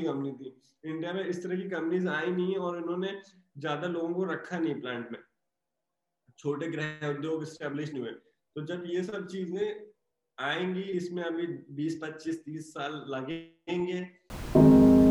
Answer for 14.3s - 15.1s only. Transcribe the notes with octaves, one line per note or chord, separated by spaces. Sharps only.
F2 D#3 G#3 C4 D#4